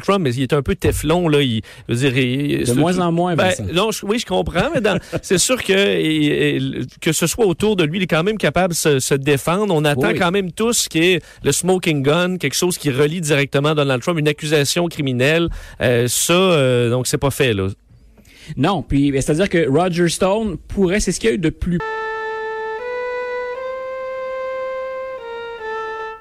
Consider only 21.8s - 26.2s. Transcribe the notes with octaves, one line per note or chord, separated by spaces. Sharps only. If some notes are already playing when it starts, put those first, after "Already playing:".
Already playing: A4
B4
C5
A#4
A4